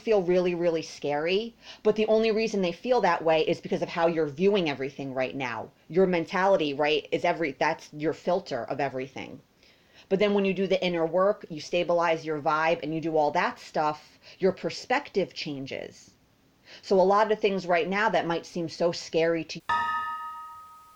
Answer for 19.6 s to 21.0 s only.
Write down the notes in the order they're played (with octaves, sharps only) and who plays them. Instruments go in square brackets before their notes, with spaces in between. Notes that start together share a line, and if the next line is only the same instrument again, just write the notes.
[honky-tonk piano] A#5 D#6 A6